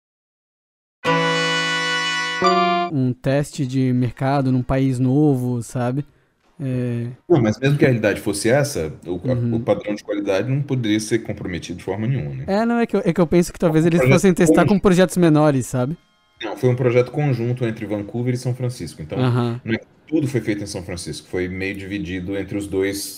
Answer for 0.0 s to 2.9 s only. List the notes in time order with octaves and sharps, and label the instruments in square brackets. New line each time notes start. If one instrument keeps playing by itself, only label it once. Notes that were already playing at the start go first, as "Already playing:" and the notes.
[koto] E3 C#4 [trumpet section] D4 F#4 B4
[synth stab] F#3 D6 D7 [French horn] F4